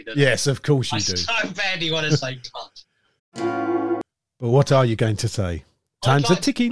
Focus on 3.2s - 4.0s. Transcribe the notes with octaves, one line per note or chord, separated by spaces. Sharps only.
A2 B3 C#4 F4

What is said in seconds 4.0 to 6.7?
But what are you going to say? Time's a like ticking.